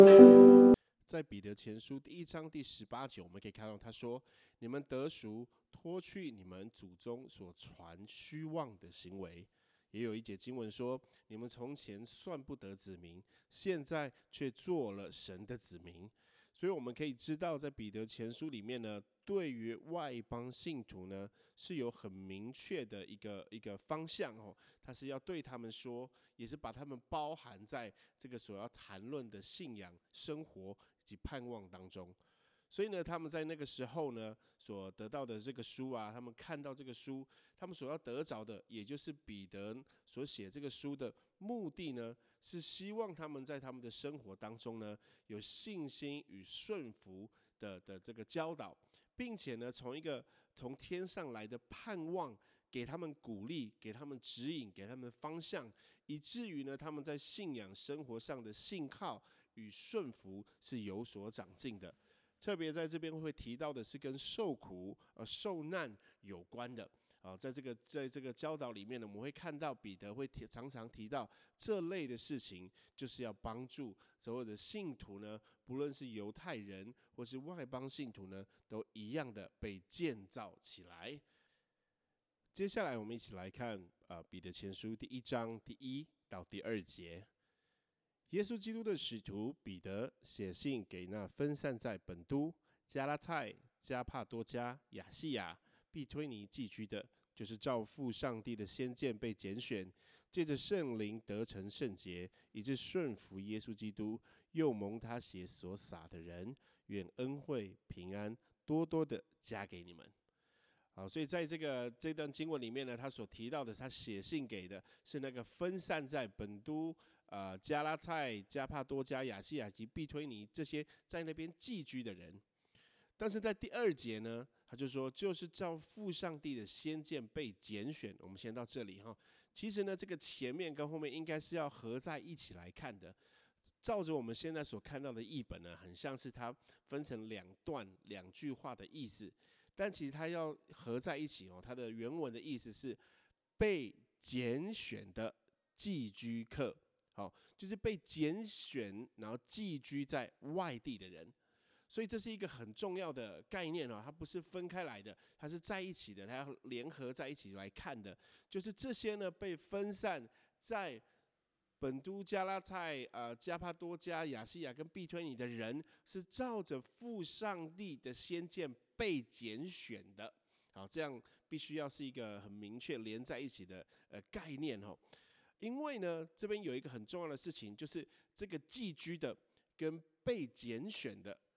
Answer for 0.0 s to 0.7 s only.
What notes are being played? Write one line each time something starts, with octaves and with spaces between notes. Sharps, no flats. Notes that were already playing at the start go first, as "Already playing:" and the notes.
Already playing: G3
B3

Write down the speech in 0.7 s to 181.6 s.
在彼得前书第一章第十八节，我们可以看到他说：“你们得赎，脱去你们祖宗所传虚妄的行为。”也有一节经文说：“你们从前算不得子民，现在却做了神的子民。”所以我们可以知道，在彼得前书里面呢。对于外邦信徒呢，是有很明确的一个一个方向哦，他是要对他们说，也是把他们包含在这个所要谈论的信仰生活及盼望当中。所以呢，他们在那个时候呢，所得到的这个书啊，他们看到这个书，他们所要得着的，也就是彼得所写这个书的目的呢，是希望他们在他们的生活当中呢，有信心与顺服的的这个教导，并且呢，从一个从天上来的盼望，给他们鼓励，给他们指引，给他们方向，以至于呢，他们在信仰生活上的信靠与顺服是有所长进的。特别在这边会提到的是跟受苦、呃受难有关的啊，在这个在这个教导里面呢，我们会看到彼得会提常常提到这类的事情，就是要帮助所有的信徒呢，不论是犹太人或是外邦信徒呢，都一样的被建造起来。接下来我们一起来看啊，彼得前书第一章第一到第二节。耶稣基督的使徒彼得写信给那分散在本都、加拉太、加帕多加、亚细亚、必推尼寄居的，就是照父上帝的先见被拣选，借着圣灵得成圣洁，以致顺服耶稣基督，又蒙他血所洒的人，愿恩惠平安多多的加给你们。好，所以在这个这段经文里面呢，他所提到的，他写信给的是那个分散在本都、呃加拉太、加帕多加、亚细亚及必推尼这些在那边寄居的人。但是在第二节呢，他就说，就是照父上帝的先见被拣选。我们先到这里哈。其实呢，这个前面跟后面应该是要合在一起来看的。照着我们现在所看到的译本呢，很像是它分成两段两句话的意思。但其实它要合在一起哦，它的原文的意思是被拣选的寄居客，好，就是被拣选然后寄居在外地的人，所以这是一个很重要的概念哦，它不是分开来的，它是在一起的，它要联合在一起来看的，就是这些呢被分散在本都加拉太、呃加帕多加、亚细亚跟毕推尼的人，是照着父上帝的先见。被拣选的，好，这样必须要是一个很明确连在一起的呃概念哦。因为呢，这边有一个很重要的事情，就是这个寄居的跟被拣选的